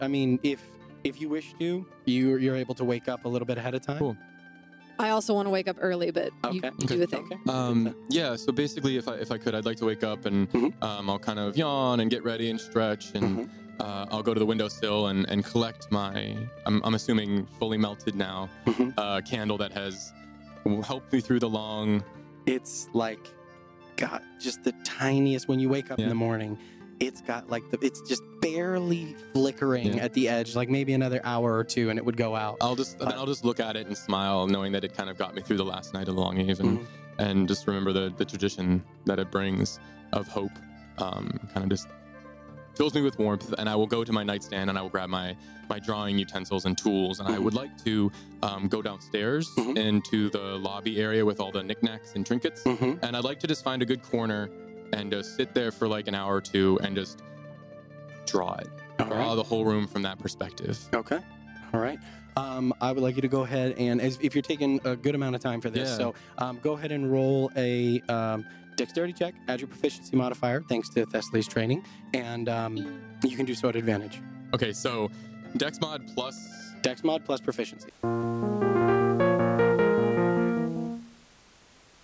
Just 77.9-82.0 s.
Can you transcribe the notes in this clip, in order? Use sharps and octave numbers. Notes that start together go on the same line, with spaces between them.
A#2 F4
A#2
G#3
A#2 G4
F4
A#2
G4
A#2
F3 C#5
A#2 C#5
F3 A#4
G#3 A#4
A#2
F3
A#3
E3
A#3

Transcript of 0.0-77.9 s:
I mean, if if you wish to, you you're able to wake up a little bit ahead of time. Cool. I also want to wake up early, but you, Okay. do a thing. Okay. Um, yeah, so basically, if I if I could, I'd like to wake up and Mhm. um, I'll kind of yawn and get ready and stretch, and Mm-hmm. uh, I'll go to the windowsill and, and collect my I'm, I'm assuming fully melted now Mhm. uh, candle that has helped me through the long. It's like, God, just the tiniest. When you wake up in the morning, it's got like the. It's just barely flickering Yeah. at the edge, like maybe another hour or two, and it would go out. I'll just then I'll just look at it and smile, knowing that it kind of got me through the last night of the long eve, and Mhm. and just remember the the tradition that it brings of hope. Um, kind of just fills me with warmth, and I will go to my nightstand and I will grab my my drawing utensils and tools, and I Mhm. would like to um, go downstairs Mhm. into the lobby area with all the knickknacks and trinkets, Mhm. and I'd like to just find a good corner and just sit there for like an hour or two and just draw it, All draw right. the whole room from that perspective. Okay. All right. Um, I would like you to go ahead and, as, if you're taking a good amount of time for this, Yeah. so um, go ahead and roll a um, dexterity check, add your proficiency modifier, thanks to Thessaly's training, and um, you can do so at advantage. Okay, so Dex mod plus Dex mod plus proficiency.